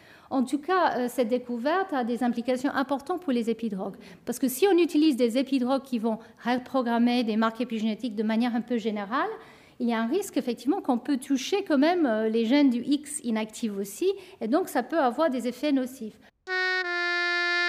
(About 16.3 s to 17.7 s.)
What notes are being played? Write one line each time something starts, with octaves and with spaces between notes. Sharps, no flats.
F#4
F4